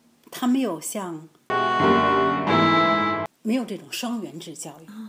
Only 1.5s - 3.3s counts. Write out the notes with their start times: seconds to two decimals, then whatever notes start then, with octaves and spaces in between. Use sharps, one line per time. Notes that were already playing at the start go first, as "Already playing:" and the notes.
Already playing: B2 G#3 E4 F#4 G4
1.80 F#2 D3 G3 A#3
2.47 G#2 E3 A3 E4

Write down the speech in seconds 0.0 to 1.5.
它没有像